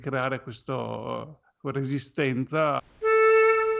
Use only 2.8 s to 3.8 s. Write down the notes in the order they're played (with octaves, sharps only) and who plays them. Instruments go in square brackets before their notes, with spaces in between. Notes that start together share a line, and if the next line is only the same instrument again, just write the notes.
[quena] A4